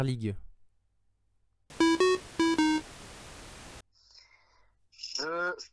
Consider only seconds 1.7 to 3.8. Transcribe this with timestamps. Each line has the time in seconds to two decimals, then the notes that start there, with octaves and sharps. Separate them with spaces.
1.80 E4
2.00 F#4
2.40 E4
2.58 D#4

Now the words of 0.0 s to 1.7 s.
ligue?